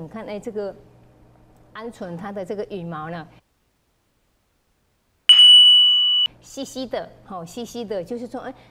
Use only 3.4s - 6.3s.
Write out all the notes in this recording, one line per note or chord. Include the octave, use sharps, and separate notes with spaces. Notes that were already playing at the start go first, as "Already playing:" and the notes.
F#7